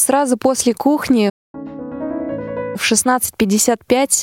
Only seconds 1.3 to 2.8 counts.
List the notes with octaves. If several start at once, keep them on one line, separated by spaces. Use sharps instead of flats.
D#3 A3 C#4
C#4
B3
C#4
D#4
E4
B4
A2 E3 A3 C#5
B4
C#5
B4